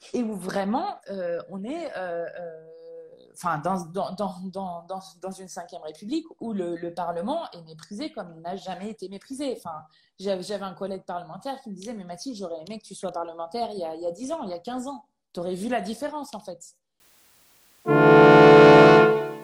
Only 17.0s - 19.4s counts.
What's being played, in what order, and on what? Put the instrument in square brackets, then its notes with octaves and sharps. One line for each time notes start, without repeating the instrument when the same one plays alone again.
[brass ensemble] D3 E3 A3 D4 F4 F#4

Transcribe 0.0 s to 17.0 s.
et où vraiment euh, on est euh, enfin dans, dans, dans, dans, dans, une cinquième république où le, le Parlement est méprisé comme il n'a jamais été méprisé. Enfin, j'avais j'avais un collègue parlementaire qui me disait mais Mathilde, j'aurais aimé que tu sois parlementaire il y a, il y a 10 ans, il y a 15 ans. Tu aurais vu la différence en fait.